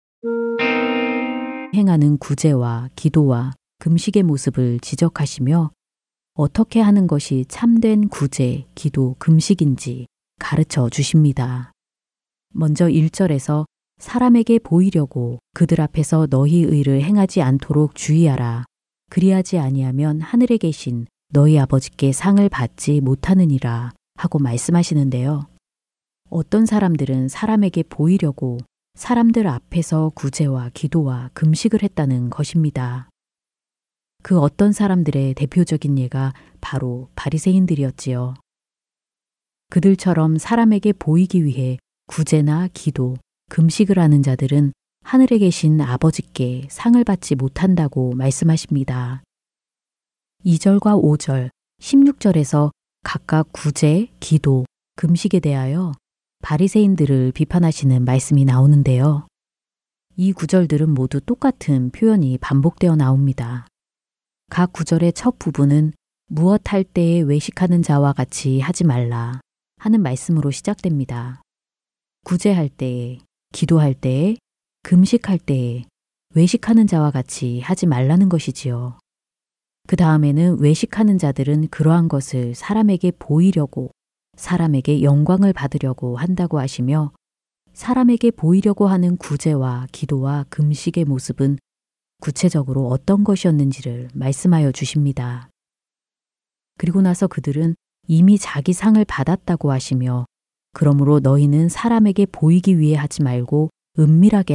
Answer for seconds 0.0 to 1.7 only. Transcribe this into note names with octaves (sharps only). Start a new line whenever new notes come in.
A#3 A#4
B3 C4 D#4